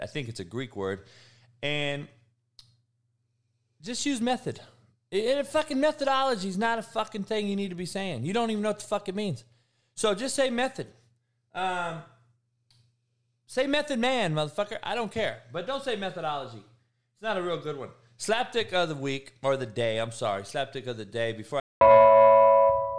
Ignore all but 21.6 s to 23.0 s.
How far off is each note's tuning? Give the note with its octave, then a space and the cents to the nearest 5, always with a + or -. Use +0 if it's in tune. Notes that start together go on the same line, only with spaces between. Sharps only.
C#5 +0 E5 +0 B5 +0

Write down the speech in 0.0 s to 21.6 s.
think it's a Greek word, and just use method. It, it- fucking methodology is not a fucking thing you need to be saying. You don't even know what the fuck it means. So just say method. Um, say method man, motherfucker. I don't care. But don't say methodology. It's not a real good one. Slapdick of the week, or the day, I'm sorry. Slapdick of the day, before